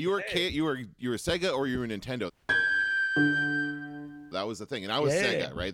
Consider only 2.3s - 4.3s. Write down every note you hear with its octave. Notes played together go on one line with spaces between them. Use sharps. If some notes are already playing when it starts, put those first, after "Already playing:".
G6 G#6
D3